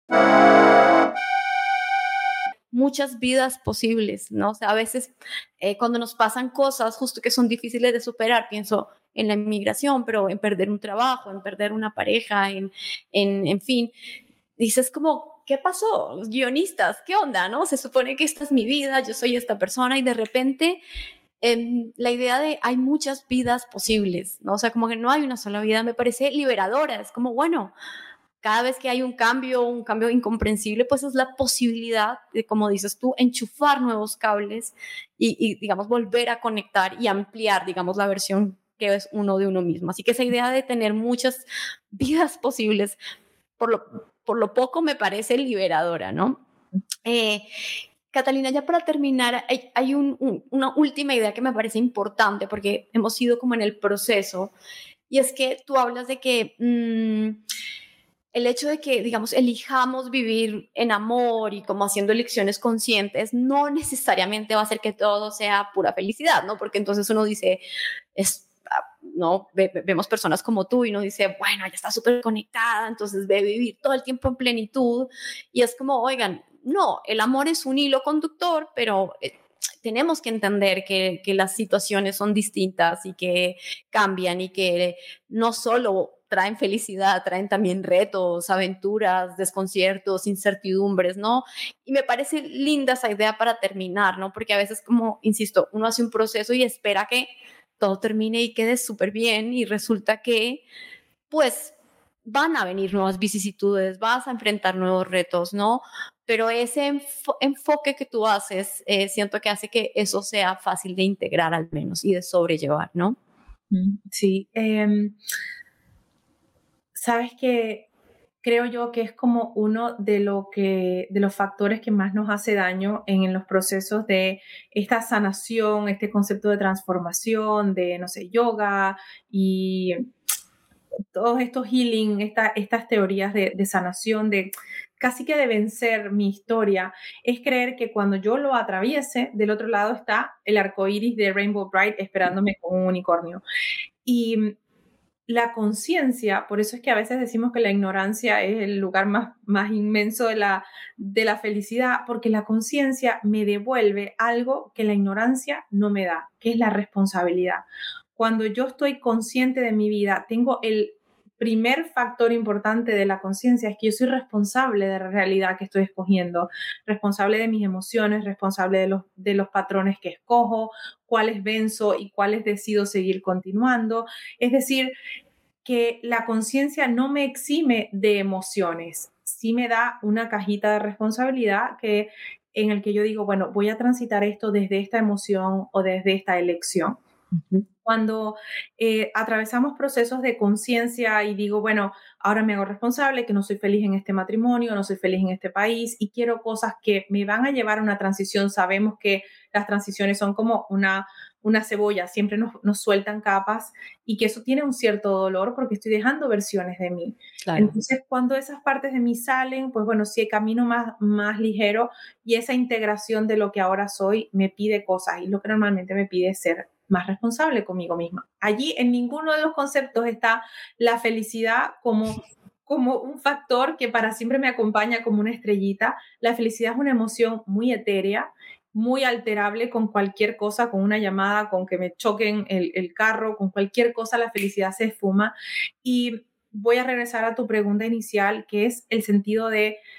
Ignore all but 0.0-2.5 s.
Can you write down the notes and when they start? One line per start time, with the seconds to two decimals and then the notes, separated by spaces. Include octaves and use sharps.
0.11 C#3 G#3 A#3 C4 E4 F#5
1.15 F#5 G5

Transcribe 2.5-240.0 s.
muchas vidas posibles, ¿no? O sea, a veces eh, cuando nos pasan cosas justo que son difíciles de superar, pienso en la inmigración, pero en perder un trabajo, en perder una pareja, en, en, en fin, dices como, ¿qué pasó? Guionistas, ¿qué onda? ¿No? Se supone que esta es mi vida, yo soy esta persona y de repente em, la idea de hay muchas vidas posibles, ¿no? O sea, como que no hay una sola vida, me parece liberadora, es como, bueno, cada vez que hay un cambio, un cambio incomprensible, pues es la posibilidad de, como dices tú, enchufar nuevos cables y, digamos, volver a conectar y ampliar, digamos, la versión que es uno de uno mismo. Así que esa idea de tener muchas vidas posibles, por lo, por lo poco me parece liberadora, ¿no? Eh, Catalina, ya para terminar, hay, una última idea que me parece importante porque hemos ido como en el proceso y es que tú hablas de que... Mm, el hecho de que, digamos, elijamos vivir en amor y como haciendo elecciones conscientes, no necesariamente va a hacer que todo sea pura felicidad, ¿no? Porque entonces uno dice, es, ah, no, vemos personas como tú y uno dice, bueno, ya está súper conectada, entonces ve vivir todo el tiempo en plenitud. Y es como, oigan, no, el amor es un hilo conductor, pero eh, tenemos que entender que, las situaciones son distintas y que cambian y que no solo traen felicidad, traen también retos, aventuras, desconciertos, incertidumbres, ¿no? Y me parece linda esa idea para terminar, ¿no? Porque a veces, como, insisto, uno hace un proceso y espera que todo termine y quede súper bien y resulta que, pues, van a venir nuevas vicisitudes, vas a enfrentar nuevos retos, ¿no? Pero ese enfoque que tú haces, eh, siento que hace que eso sea fácil de integrar al menos y de sobrellevar, ¿no? Sí. Em, Sabes que creo yo que es como uno de, lo que, de los factores que más nos hace daño en, los procesos de esta sanación, este concepto de transformación, de, no sé, yoga y todos estos healing, estas teorías de, de, sanación, de casi que de vencer mi historia, es creer que cuando yo lo atraviese, del otro lado está el arco iris de Rainbow Bright esperándome con un unicornio. Y la conciencia, por eso es que a veces decimos que la ignorancia es el lugar más, más inmenso de la, de la felicidad, porque la conciencia me devuelve algo que la ignorancia no me da, que es la responsabilidad. Cuando yo estoy consciente de mi vida, tengo el primer factor importante de la conciencia es que yo soy responsable de la realidad que estoy escogiendo, responsable de mis emociones, responsable de los, de los patrones que escojo, cuáles venzo y cuáles decido seguir continuando. Es decir, que la conciencia no me exime de emociones, sí me da una cajita de responsabilidad que en el que yo digo, bueno, voy a transitar esto desde esta emoción o desde esta elección. Cuando eh, atravesamos procesos de conciencia y digo, bueno, ahora me hago responsable, que no soy feliz en este matrimonio, no soy feliz en este país y quiero cosas que me van a llevar a una transición. Sabemos que las transiciones son como una, una cebolla, siempre nos, nos, sueltan capas y que eso tiene un cierto dolor porque estoy dejando versiones de mí. Entonces, cuando esas partes de mí salen, pues bueno, si el camino más, más ligero y esa integración de lo que ahora soy me pide cosas y lo que normalmente me pide es ser más responsable conmigo misma. Allí en ninguno de los conceptos está la felicidad como como un factor que para siempre me acompaña como una estrellita. La felicidad es una emoción muy etérea, muy alterable con cualquier cosa, con una llamada, con que me choquen el, el carro, con cualquier cosa, la felicidad se esfuma. Y voy a regresar a tu pregunta inicial, que es el sentido de